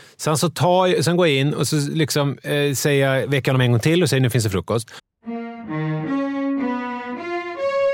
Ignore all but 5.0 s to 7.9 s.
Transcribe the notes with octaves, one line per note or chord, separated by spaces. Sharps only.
A#3
D#3
C#4
B3
F4
C#5